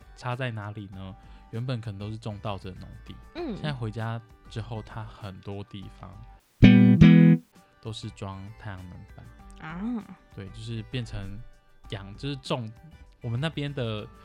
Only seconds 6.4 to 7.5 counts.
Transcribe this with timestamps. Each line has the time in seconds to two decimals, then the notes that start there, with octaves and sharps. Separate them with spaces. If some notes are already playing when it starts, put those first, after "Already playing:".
6.62 A#2 G3 B3
7.01 E3 G#3 B3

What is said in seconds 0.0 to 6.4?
差在哪里呢？原本可能都是种稻子的农地，嗯，现在回家之后，它很多地方